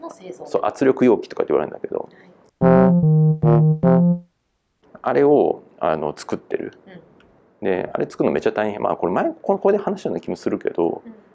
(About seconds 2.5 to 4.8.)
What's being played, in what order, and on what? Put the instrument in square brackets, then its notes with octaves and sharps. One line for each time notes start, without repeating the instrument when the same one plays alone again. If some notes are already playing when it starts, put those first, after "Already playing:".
[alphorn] C3 [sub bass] F3
[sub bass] F#3
F3
D#3
[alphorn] A#2 [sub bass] D#3
[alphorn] C3 [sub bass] F3